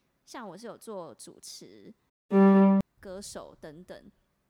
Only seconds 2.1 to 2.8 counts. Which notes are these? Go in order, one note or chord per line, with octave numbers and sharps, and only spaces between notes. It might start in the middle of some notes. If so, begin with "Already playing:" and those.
G3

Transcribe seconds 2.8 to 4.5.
歌手等等，